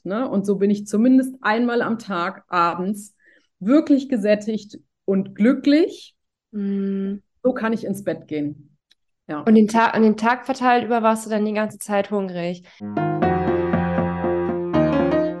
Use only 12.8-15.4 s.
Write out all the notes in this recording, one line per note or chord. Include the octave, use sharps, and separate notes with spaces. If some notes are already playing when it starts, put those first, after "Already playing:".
Already playing: G#2
D#3 F4
F2 F#4
F3
F2
F2
F3
F3
D#2 D#4
C#4
F3
D#4